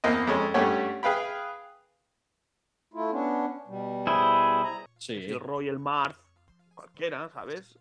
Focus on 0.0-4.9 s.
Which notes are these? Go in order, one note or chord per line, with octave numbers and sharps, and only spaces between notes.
E2 A#3 C4 D#5
F2 G#3 C#4
G2 A3 C#4 G4 C#5 F#5
G#4 B4 F5 G5 B5
A3 E4 F4
B3 C#4 D4
B2 G3
E4 G#4 C5
A#5